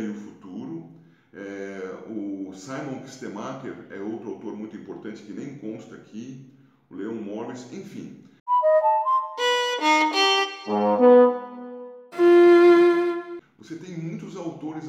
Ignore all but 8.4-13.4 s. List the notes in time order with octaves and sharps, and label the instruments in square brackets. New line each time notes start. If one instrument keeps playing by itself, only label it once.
[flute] B5
D#5
A5
C6
[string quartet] B4
D#4
G4
[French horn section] G#2
B3
[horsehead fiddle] F4